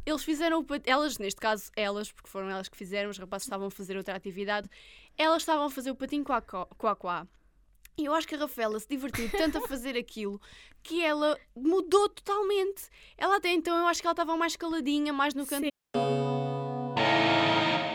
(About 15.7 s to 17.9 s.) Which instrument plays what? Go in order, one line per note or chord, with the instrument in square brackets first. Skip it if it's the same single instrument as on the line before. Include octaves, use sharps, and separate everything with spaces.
[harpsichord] C#3 [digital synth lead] B3
[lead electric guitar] E2 D#4 [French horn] A2 [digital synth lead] F5